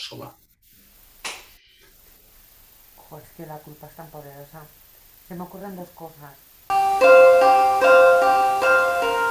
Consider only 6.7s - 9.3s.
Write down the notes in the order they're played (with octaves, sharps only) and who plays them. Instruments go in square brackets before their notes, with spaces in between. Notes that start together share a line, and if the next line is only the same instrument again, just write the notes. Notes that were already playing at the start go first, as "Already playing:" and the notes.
Already playing: [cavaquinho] G4
C5 F5
G4
C5 F5
G4
C5 F5
A#4